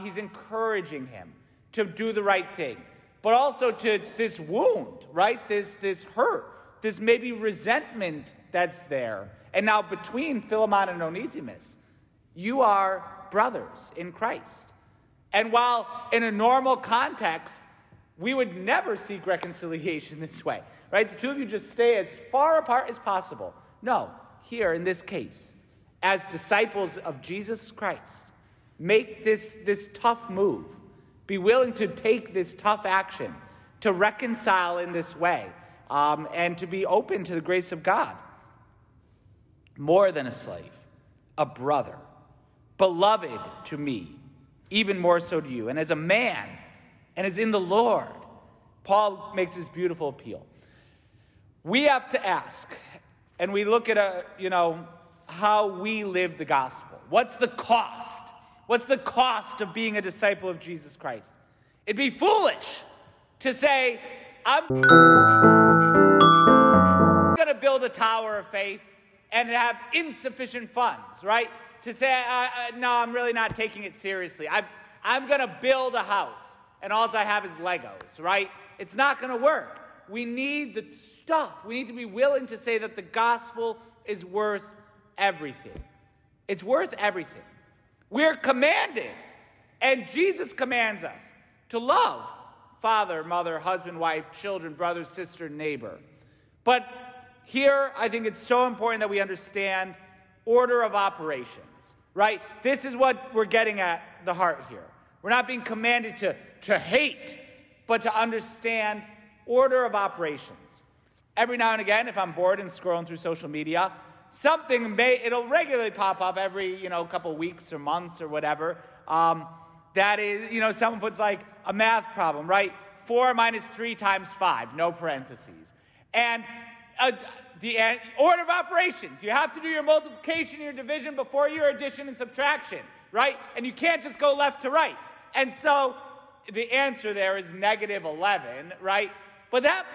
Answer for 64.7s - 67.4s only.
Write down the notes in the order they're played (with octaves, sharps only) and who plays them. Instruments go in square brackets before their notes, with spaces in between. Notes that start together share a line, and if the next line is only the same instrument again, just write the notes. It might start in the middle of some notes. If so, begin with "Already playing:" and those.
Already playing: [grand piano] C3
[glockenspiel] F#6
[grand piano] E3 B3 E4 [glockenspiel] E6
[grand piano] A2
E3 A3
E3
G3 D4
[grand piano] E3 [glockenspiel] D6
[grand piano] A3 C4
F#2
E3 A3